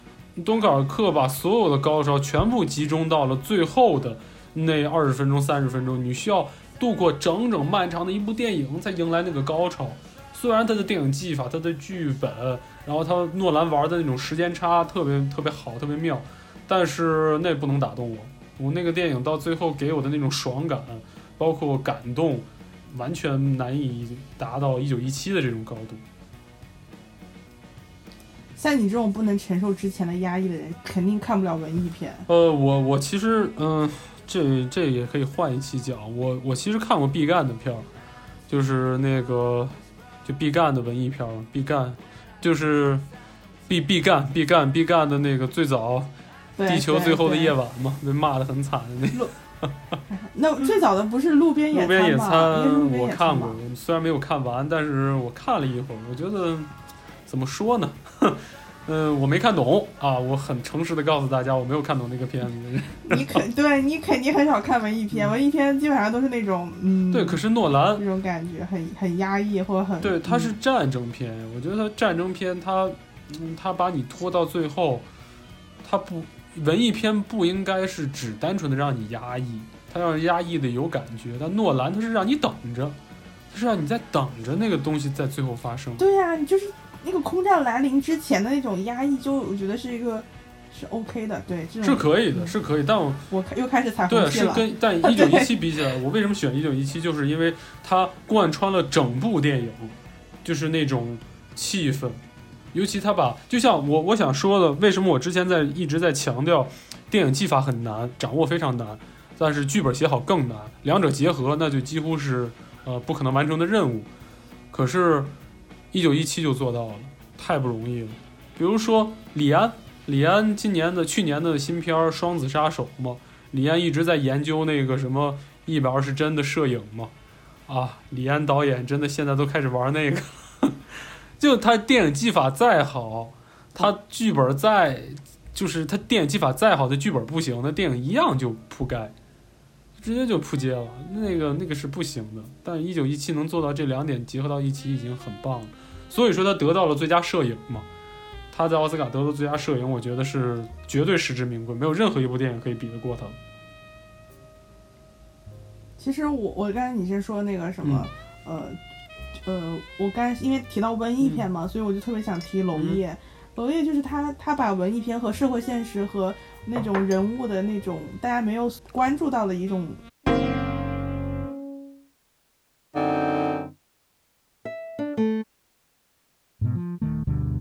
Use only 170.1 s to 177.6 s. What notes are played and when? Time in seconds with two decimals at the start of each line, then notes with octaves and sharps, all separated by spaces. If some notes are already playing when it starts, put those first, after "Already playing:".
170.26 F#1 D#3 A#3 C4 C#4
172.95 F#2 D3 C4 D#4
174.65 E5
174.99 D4
175.17 A3
176.61 G#2 B2
176.75 F3
177.02 D#1 D#3 A3
177.27 D2 G2 B2 D3